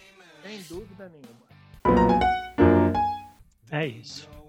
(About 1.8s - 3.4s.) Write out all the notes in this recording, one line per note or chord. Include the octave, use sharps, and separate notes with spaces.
B1 A#2 F3 B3 B5
A#5
G#5
F#5
F#2 F3 A#3 D4
G#5